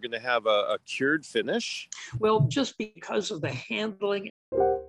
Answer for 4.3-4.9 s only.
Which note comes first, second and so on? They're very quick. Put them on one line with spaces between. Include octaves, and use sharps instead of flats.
C5 A#4 G4 F#5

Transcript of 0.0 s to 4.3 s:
going to have a, a, cured finish well just because of the handling